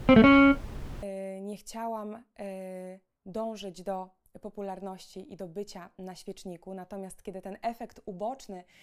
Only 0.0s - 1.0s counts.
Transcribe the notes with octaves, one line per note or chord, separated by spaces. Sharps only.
C4
A3
C#4